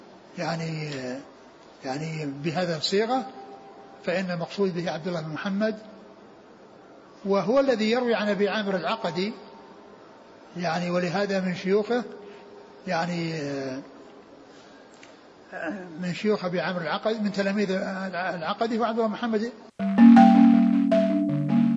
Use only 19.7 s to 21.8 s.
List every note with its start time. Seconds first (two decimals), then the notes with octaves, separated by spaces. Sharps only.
19.79 G3
19.98 A#3 C#4
20.16 G3 G5
20.35 A#3 C#4
20.54 G3
20.73 C#4
20.92 G3 E5
21.10 D4
21.29 D3
21.48 G3 A#3 C#4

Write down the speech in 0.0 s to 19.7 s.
يعني يعني بهذا الصيغة فإن المقصود به عبد الله بن محمد وهو الذي يروي عن أبي عامر العقدي يعني ولهذا من شيوخه يعني من شيوخ أبي عامر العقدي من تلاميذ العقدي هو عبد الله محمد